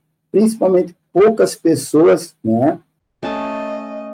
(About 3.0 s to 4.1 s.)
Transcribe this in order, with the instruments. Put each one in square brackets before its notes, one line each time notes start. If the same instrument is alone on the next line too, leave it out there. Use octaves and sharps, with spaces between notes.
[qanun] A3 C#4 A5 [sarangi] D#5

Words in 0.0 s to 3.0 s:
principalmente poucas pessoas, né,